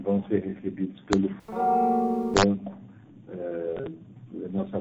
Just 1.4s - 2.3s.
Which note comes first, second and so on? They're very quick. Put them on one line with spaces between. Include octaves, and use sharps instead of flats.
A3 F#3 A#3 G3